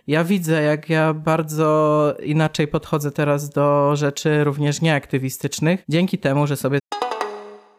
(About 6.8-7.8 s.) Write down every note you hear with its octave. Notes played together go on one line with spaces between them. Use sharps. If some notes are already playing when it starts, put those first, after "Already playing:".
G#4
B3
A3
G#3